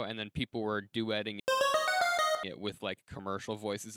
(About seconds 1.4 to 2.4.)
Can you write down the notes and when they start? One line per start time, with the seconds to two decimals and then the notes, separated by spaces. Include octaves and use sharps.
1.48 C5
1.61 C#5
1.74 D#5
1.88 F#5
2.01 F5
2.19 D#5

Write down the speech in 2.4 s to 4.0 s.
it with like commercial voices